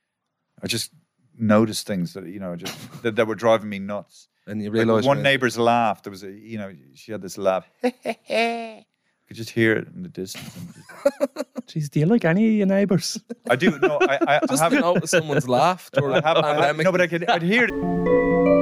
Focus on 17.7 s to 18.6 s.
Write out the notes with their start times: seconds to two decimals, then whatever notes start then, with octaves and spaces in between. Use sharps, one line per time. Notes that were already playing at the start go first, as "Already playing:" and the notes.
Already playing: C#4 A4
17.82 F3
18.06 C#4 B4
18.31 F3
18.46 D5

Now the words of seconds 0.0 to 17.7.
I just noticed things that you know just that, that were driving me nuts. And you Like realise one when- neighbor's laugh. There was a you know she had this laugh. I could just hear it in the distance. Jeez, do you like any of your neighbours? I do no. I, I, I Just haven't. notice someone's laugh during I have, I have, no, but I could I'd hear it.